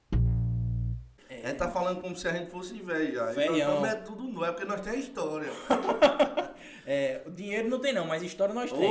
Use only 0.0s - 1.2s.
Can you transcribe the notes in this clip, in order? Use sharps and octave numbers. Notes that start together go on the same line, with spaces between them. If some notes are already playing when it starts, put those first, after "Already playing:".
A#1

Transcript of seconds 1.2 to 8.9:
É. A gente tá falando como se a gente fosse velho já. Nós Velhão. não é tudo novo, é porque nós temos história. É, o dinheiro não tem não, mas história nós temos.